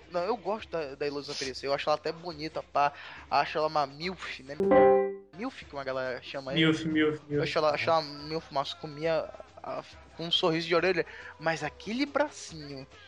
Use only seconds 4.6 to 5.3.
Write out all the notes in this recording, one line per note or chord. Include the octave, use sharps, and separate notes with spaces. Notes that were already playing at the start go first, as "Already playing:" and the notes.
Already playing: G3
G4 C5